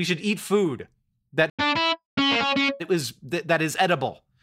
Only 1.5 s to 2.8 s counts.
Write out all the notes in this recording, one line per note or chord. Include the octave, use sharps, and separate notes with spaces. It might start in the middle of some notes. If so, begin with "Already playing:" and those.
D4
E4
C#4
A#3
C#4
C#4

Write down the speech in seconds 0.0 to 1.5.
should eat food that